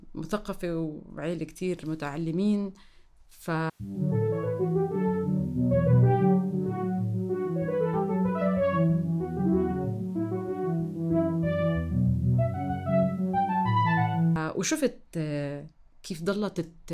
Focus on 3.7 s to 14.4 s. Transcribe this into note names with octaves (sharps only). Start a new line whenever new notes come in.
G2
D3 F#3
A2 A4
A4
E3
C#5
A2 B4
E3 F#4
F#2 G4
D3 F#3 A4
F#2
D3 F#3
E2
B2 F#3
E2 C#5
B2 F#3 B4
G2 G4
D3 F#3
G2
D3 F#3
A2 F#4
F#3
A2
F#3
G2 F#4
E3
C#5
G2
B4
E3 A4
G2 G4
F#3 A4
G2 B4
E5
F#3 D5
F#2 C#5
E3
F#2
E3
E2 F#4
C#3 F#3 G4
E4
E2 F#4
C#3 F#3
A2
F#3
A2 E4
F#3 F#4
G2 F#4
E3
G2
E3
F#2 E4
E3
F#2 D5
E3
E2
B2 F#3
E2
B2 F#3
F#2 E5
C#3 F#3 F#5
F#2 F#5
C#3 F#3 E5
G2
F#3
G2 G5
F#3 A5
A2 B5
B5
E3
A5
A2 F#5
E3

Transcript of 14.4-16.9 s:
وشفت آه، كيف ضلت